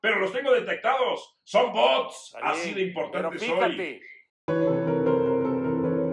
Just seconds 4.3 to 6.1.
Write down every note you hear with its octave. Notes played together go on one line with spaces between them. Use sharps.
E3 B4 C#5
C3 A4
E3 A#4
C3 A#4 C5
C3 A#4
A#4
C3 A4
E3 A#4
E3 B4 C#5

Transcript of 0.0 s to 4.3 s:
pero los tengo detectados. Son bots. Está Así de importante Pero soy. fíjate,